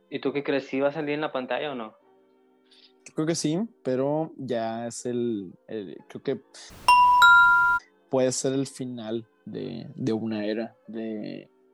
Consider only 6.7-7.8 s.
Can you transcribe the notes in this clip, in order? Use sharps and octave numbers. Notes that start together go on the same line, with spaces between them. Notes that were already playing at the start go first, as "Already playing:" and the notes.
B5
F6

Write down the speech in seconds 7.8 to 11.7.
puede ser el final de, una era de,